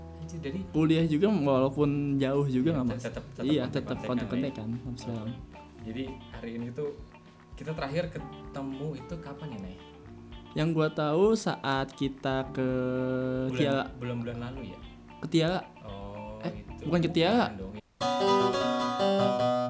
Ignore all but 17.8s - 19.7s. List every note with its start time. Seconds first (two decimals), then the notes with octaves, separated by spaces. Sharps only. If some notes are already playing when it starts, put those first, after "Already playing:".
18.01 B3 C#4 C#5
18.20 G3
18.27 B3 B4
18.40 B2
18.53 C#4 C#5
18.60 B2
18.80 B3
19.00 G3
19.19 B2
19.39 B2